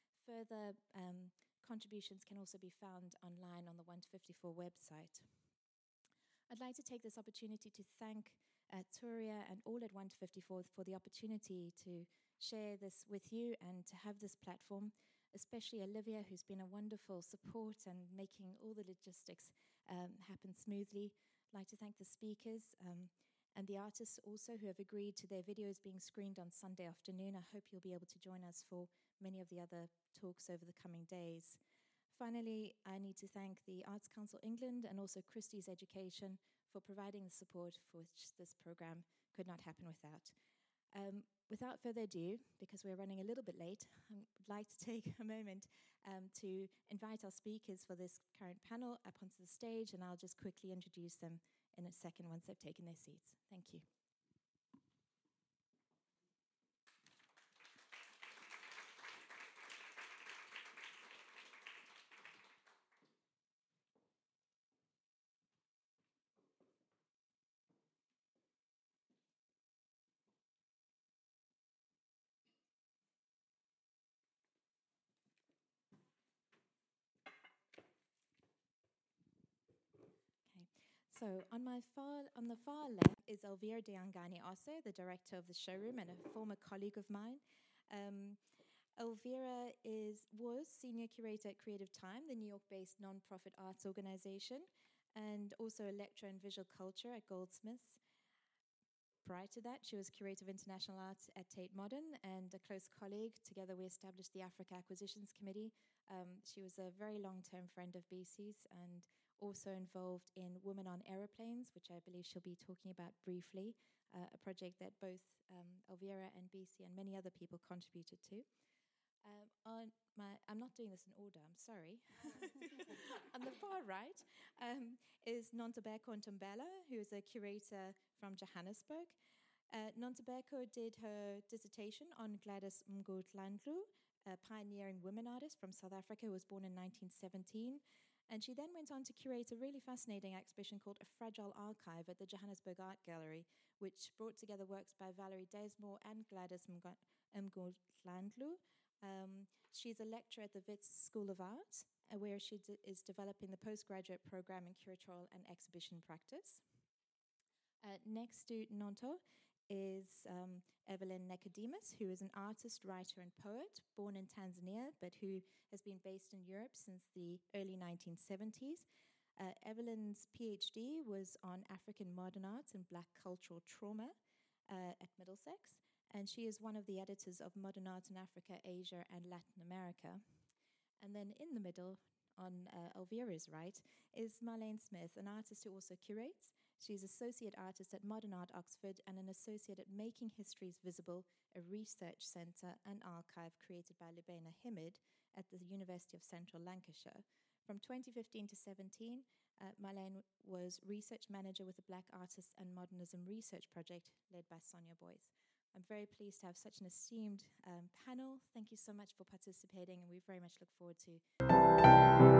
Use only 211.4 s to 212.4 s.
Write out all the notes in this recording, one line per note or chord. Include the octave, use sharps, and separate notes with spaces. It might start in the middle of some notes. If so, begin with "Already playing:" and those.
Already playing: C2 C5
C3 E3 G3 A5
A5
C2 G5
C3 E3 G3